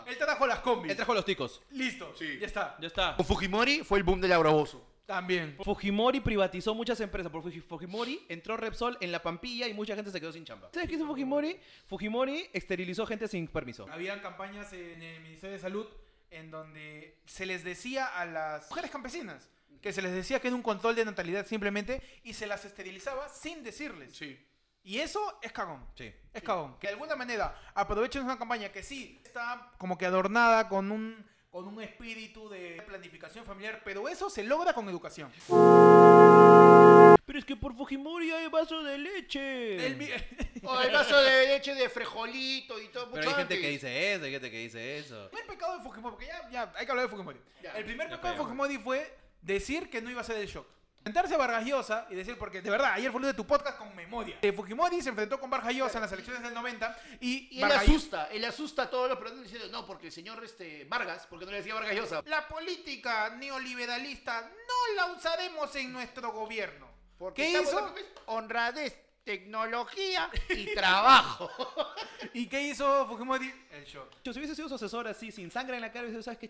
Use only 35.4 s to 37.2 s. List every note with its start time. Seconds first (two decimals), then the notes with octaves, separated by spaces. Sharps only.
35.52 C3 F3 A#3 F4 G#4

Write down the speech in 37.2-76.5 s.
Pero es que por Fujimori hay vaso de leche. El mi- O el vaso de leche de frejolito y todo. Pero mucho hay gente antes. que dice eso, hay gente que dice eso. El primer pecado de Fujimori, porque ya, ya hay que hablar de Fujimori. Ya, el primer ya pecado de Fujimori fue decir que no iba a ser el shock. Sentarse a Vargas Llosa y decir, porque de verdad, ayer fue el de tu podcast con memoria. Eh, Fujimori se enfrentó con Vargas Llosa en las elecciones del 90 y, Y él Vargas asusta, él asusta a todos los peruanos diciendo, no, porque el señor este, Vargas, porque no le decía Vargas Llosa. La política neoliberalista no la usaremos en nuestro gobierno. Porque ¿Qué hizo? Honradez, tecnología y trabajo. ¿Y qué hizo Fujimori? El shock. Si hubiese sido su asesor así, sin sangre en la cara, hubiese dicho, ¿sabes qué,